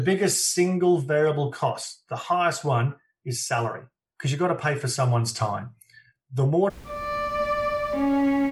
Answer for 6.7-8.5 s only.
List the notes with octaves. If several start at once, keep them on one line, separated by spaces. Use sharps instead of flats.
D5
C#4